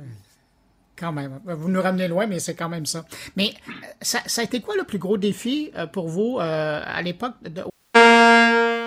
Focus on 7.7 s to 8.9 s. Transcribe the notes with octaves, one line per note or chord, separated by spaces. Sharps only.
A#3